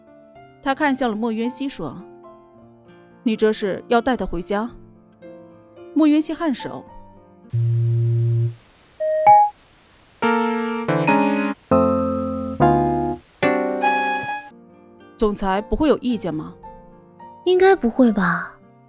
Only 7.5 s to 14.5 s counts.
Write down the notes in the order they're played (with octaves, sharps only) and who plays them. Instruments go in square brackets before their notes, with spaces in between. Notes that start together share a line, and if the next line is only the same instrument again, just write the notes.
[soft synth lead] A#2
D#5
[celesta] G#5
[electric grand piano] A#3 A4 A#4
D3 E3 C5
G#3 C#4 D4 A#5 D#7
[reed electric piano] F2 A3 C4 C5 D#6 E6
D2 B3 D#4 F4 F5 G#5
[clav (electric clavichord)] G3 C4 F#4 [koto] D4
[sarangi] G#5